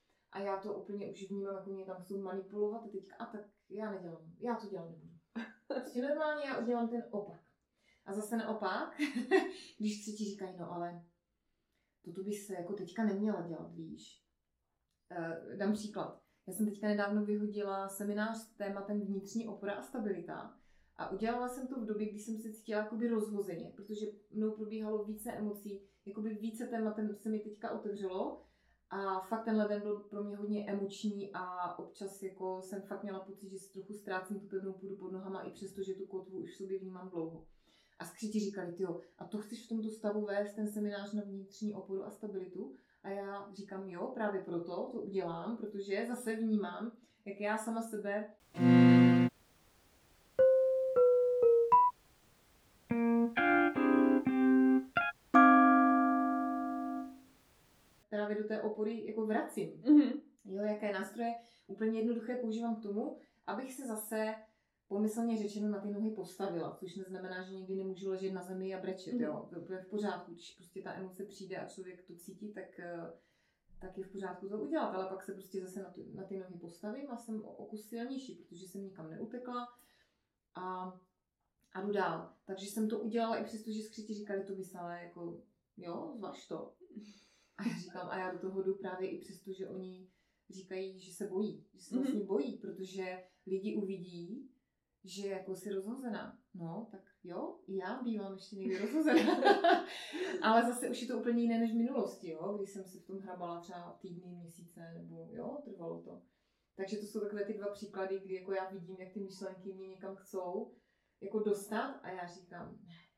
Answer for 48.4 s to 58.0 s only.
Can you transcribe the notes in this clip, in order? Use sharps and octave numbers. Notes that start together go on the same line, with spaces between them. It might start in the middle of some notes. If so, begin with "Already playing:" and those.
B2 F3 B3
C5
B4
A#4
B5
A#3
D4 F4 F5 G5 G#5
C4 D4 E4 G4 G#4
C4 G4
F5 G#5
C4 D#4 F5 D6 F6 G#6